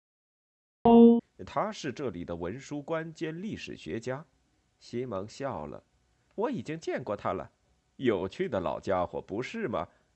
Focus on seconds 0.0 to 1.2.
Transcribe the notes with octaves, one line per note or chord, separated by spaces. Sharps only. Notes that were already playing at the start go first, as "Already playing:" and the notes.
A#3